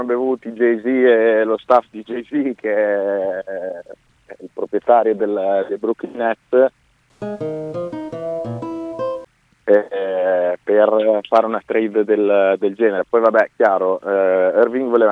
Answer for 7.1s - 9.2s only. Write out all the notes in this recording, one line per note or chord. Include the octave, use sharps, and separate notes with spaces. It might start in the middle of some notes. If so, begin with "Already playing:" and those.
G#3
D#3
F3
D#4
E3
A#2
E4
C5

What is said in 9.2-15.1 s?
eh, per fare una trade del, del, genere. Poi vabbè, chiaro, eh, Irving voleva